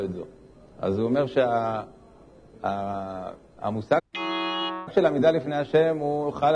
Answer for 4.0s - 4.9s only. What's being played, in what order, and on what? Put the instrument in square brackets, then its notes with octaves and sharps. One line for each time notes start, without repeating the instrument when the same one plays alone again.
[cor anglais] F#3 [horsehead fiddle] E4 [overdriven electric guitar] G#4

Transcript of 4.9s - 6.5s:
שה, של עמידה לפני השם הוא חל